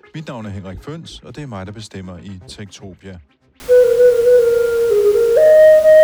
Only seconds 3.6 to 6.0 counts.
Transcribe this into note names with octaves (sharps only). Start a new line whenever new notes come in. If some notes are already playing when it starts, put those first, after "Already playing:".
B4
A#4
B4
A#4
B4
A#4
G#4
G#4
A#4
D#5
D#5